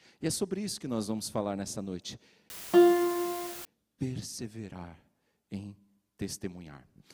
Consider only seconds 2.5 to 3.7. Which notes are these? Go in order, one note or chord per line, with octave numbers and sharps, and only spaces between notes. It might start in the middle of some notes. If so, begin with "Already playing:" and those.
F4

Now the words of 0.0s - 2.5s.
E é sobre isso que nós vamos falar nessa noite.